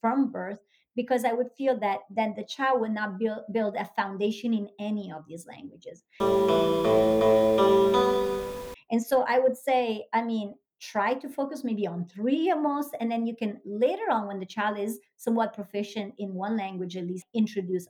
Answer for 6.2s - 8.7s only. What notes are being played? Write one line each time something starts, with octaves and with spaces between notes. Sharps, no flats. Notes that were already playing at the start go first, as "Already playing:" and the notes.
Already playing: A2 G3
E3
A2
A2
G3
B3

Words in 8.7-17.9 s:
And so I would say, I mean, try to focus maybe on three at most and then you can later on when the child is somewhat proficient in one language at least introduce